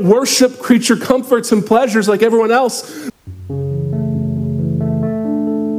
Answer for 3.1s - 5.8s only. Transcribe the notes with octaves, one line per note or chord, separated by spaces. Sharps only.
F#2
C#3
E3
A3
F#2
C#3
E3
A3
A3
D4
A4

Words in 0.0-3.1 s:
worship creature comforts and pleasures like everyone else.